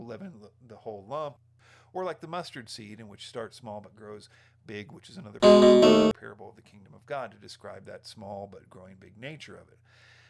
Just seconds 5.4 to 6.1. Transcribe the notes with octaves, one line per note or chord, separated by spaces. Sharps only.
B2 G#3
B2
D#2 A3